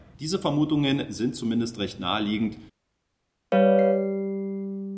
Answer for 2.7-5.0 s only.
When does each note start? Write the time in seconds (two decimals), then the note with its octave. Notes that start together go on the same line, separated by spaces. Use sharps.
3.52 G3 B4 C#5 F5
3.79 C7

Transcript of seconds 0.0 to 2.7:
Diese Vermutungen sind zumindest recht naheliegend.